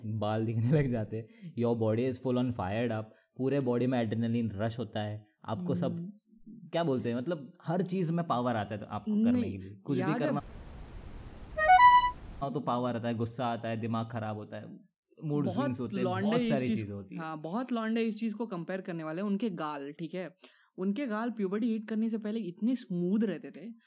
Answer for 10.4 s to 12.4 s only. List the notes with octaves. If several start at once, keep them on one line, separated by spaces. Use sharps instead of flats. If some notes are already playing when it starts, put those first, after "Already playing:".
D#5
F#5
B5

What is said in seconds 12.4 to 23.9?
हो तो पावर आता है गुस्सा आता है दिमाग खराब होता है। मूड स्विंग्स बहुत होते हैं लौंडे बहुत सारी चीज़ होती है हाँ बहुत लौंडे इस चीज़ को कंपेयर करने वाले उनके गाल ठीक है उनके गाल प्यूबर्टी हिट करने से पहले इतने स्मूथ रहते थे